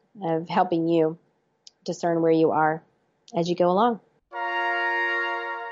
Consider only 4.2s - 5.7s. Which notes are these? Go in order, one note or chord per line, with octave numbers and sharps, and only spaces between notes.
F4 A#4 C#5 F5 A#5